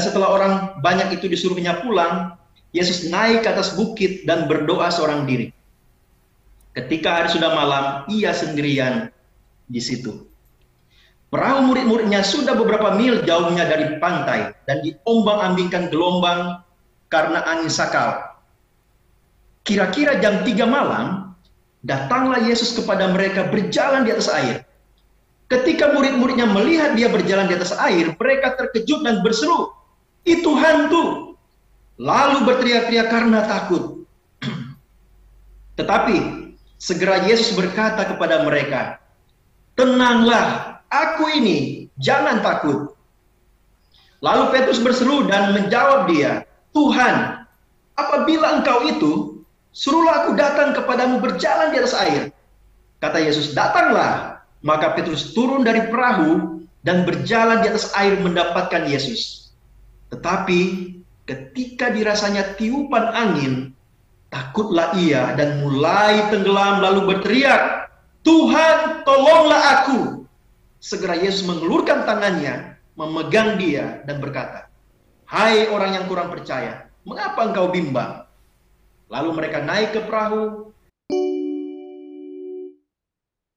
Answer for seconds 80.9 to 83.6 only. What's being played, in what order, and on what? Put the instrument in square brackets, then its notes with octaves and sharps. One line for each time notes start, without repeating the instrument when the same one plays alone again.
[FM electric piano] D4 F#4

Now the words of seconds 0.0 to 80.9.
setelah orang banyak itu disuruhnya pulang, Yesus naik ke atas bukit dan berdoa seorang diri. Ketika hari sudah malam, ia sendirian di situ. Perahu murid-muridnya sudah beberapa mil jauhnya dari pantai dan diombang-ambingkan gelombang karena angin sakal. Kira-kira jam 3 malam, datanglah Yesus kepada mereka berjalan di atas air. Ketika murid-muridnya melihat dia berjalan di atas air, mereka terkejut dan berseru, "Itu hantu!" Lalu berteriak-teriak karena takut. Tetapi segera Yesus berkata kepada mereka, "Tenanglah, Aku ini, jangan takut. Lalu Petrus berseru dan menjawab dia, Tuhan, apabila engkau itu, suruhlah aku datang kepadamu berjalan di atas air. Kata Yesus, datanglah. Maka Petrus turun dari perahu dan berjalan di atas air mendapatkan Yesus. Tetapi ketika dirasanya tiupan angin, takutlah ia dan mulai tenggelam lalu berteriak, Tuhan tolonglah aku. Segera Yesus mengelurkan tangannya, memegang dia dan berkata, Hai orang yang kurang percaya, mengapa engkau bimbang? Lalu mereka naik ke perahu